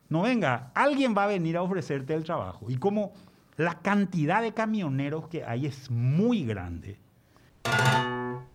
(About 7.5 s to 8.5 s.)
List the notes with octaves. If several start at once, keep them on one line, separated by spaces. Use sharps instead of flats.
A#2
A2
B2
A2
B2